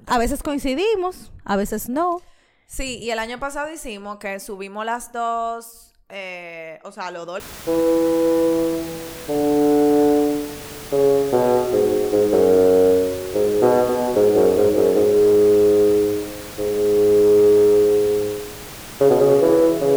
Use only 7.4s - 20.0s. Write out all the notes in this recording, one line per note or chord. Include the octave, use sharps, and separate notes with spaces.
E3
D3
C#3
B2
G#2
G#2
F#2
G#2
B2
B2
G#2
F#2
G#2
F#2
G#2
G#2
C#3
B2
C#3
E3
C#3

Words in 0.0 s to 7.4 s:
A veces coincidimos, a veces no. Sí, y el año pasado hicimos que subimos las dos, eh, o sea, los dos